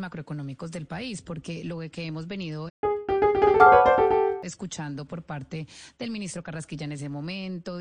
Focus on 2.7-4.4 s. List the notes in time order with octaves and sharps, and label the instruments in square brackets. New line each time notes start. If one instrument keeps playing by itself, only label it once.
[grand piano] G#4
G4
G#4
G4
G#4
G4
A4
[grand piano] G#4 [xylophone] F#5 A5 D6 F6
[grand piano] C5
B4 C#5
C5 D5
G4 A4
G4 A4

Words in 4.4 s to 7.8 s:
escuchando por parte del ministro Carrasquilla en ese momento